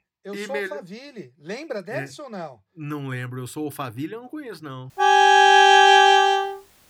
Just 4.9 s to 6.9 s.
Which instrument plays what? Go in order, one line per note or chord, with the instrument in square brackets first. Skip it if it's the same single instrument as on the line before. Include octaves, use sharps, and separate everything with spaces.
[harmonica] G4 G#5